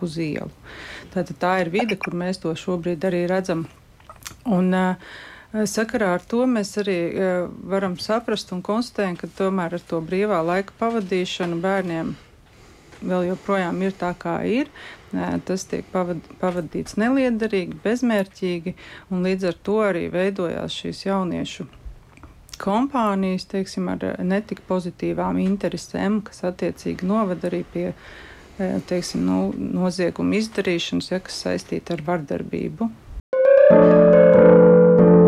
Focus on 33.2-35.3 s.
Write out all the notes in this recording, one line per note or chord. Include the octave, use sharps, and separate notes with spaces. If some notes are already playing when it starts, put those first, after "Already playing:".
C5
C#5
D5
F3 A3 D4 D#5
D5
C5
F3 A3 D4 B4
F3 A3 D4 A4